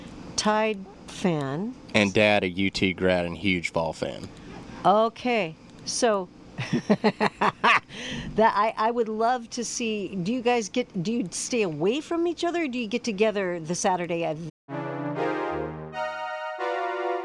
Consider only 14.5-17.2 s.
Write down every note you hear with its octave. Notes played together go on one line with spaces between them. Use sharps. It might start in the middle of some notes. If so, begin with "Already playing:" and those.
C#3 E3 D4
D#4 F4 G4 G#4 A#4 C5
D#2
D#5 F#5 A#5 F6
F4 F#4 B4 D5 F5 A#5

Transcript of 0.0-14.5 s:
Tide fan. And dad, a UT grad and huge Vol fan. Okay, so that I, I would love to see. Do you guys get? Do you stay away from each other, or do you get together the Saturday of